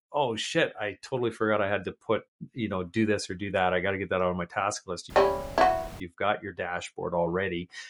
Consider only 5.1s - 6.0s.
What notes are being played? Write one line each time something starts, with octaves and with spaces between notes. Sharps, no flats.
G3 C#4 E4
E4 F#4